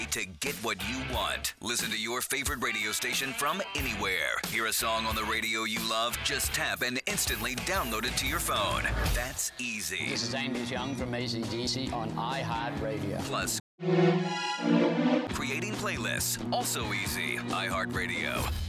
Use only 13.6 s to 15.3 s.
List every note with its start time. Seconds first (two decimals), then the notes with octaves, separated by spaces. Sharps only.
13.78 E3 F#3 F4 F#4
14.14 G#5 B5 F6
14.56 E3 F3 A#3 D4 E4
14.87 B3 C4 D4 D#4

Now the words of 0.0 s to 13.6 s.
to get what you want. Listen to your favorite radio station from anywhere. Hear a song on the radio you love? Just tap and instantly download it to your phone. That's easy. This is Angus Young from ACDC on iHeartRadio. Plus,